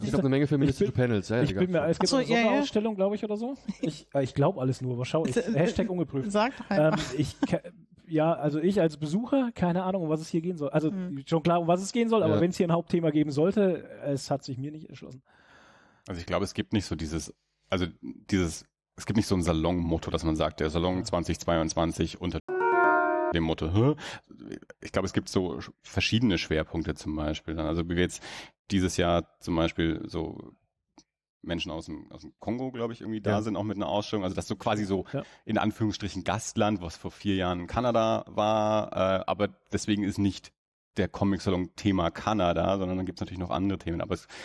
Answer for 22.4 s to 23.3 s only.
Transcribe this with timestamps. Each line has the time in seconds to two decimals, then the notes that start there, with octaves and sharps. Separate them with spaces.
22.48 F#4
22.60 A#4
22.72 F4
22.84 D#4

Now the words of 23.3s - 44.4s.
dem Motto, Hä? ich glaube, es gibt so sch- verschiedene Schwerpunkte zum Beispiel. Also wie wir jetzt dieses Jahr zum Beispiel so Menschen aus dem, aus dem Kongo, glaube ich, irgendwie da Ja. sind, auch mit einer Ausstellung. Also das so quasi so Ja. in Anführungsstrichen Gastland, was vor vier Jahren Kanada war, äh, aber deswegen ist nicht der Comic-Salon Thema Kanada, sondern dann gibt es natürlich noch andere Themen. Aber es,